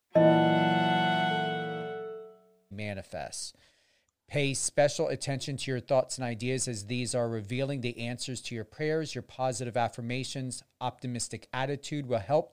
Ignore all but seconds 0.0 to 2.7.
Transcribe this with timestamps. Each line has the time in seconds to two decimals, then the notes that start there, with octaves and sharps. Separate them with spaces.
0.15 A#2 E3 F#3 D#5 E5 F#5 A5
1.30 A4